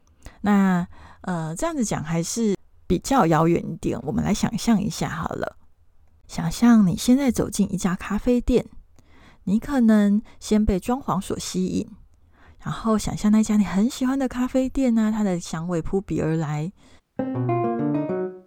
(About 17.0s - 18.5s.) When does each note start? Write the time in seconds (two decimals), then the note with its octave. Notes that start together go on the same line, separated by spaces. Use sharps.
17.19 C4
17.35 B2
17.49 F4
17.64 A#3
17.79 D3
17.94 D#4
18.09 F#3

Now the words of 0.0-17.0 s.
那呃，这样子讲还是比较遥远一点。我们来想象一下好了，想象你现在走进一家咖啡店，你可能先被装潢所吸引，然后想象那家你很喜欢的咖啡店呢，它的香味扑鼻而来。